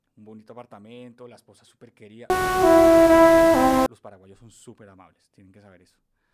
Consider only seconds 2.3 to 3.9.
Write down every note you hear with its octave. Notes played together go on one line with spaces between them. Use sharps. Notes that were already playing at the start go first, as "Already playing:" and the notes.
Already playing: F#4
E4
E4
C4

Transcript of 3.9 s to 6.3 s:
Los paraguayos son súper amables, tienen que saber eso.